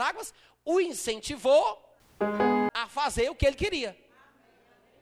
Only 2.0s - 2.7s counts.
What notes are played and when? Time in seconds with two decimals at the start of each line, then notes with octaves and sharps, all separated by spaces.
2.21 G#3 G#4
2.40 B3 G#4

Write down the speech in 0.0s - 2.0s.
águas? O incentivou